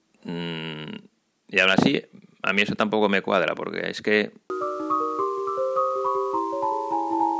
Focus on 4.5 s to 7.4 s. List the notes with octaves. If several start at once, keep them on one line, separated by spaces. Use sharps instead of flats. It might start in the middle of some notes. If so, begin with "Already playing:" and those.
Already playing: D#4 F#4 A#4 D#6 F6
D5 D6 E6
D#4
C#6 D#6
A#4
G4 C6 D6
G4
D6 E6
C5
C5 C#6 D#6
G4
B5 C#6
G4
E4 A#5 C6
C#5
A5 B5
G#4
E4 G#5 A#5
E4 A5
G#5 A#5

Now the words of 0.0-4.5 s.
mm, y aún así, a mí eso tampoco me cuadra, porque es que